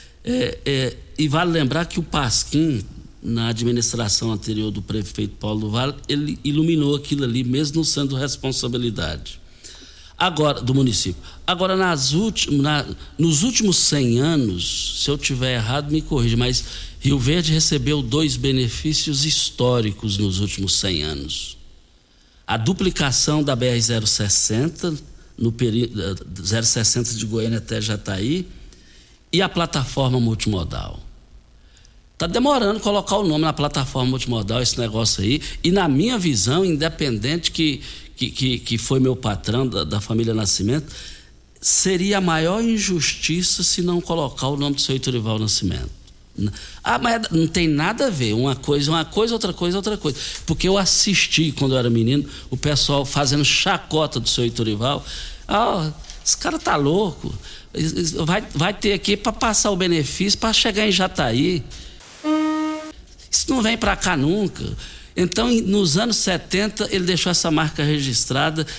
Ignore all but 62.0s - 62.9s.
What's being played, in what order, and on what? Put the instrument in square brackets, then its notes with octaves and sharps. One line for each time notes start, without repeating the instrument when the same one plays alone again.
[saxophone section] D#4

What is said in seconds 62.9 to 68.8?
Isso não vem para cá nunca. Então, nos anos 70, ele deixou essa marca registrada.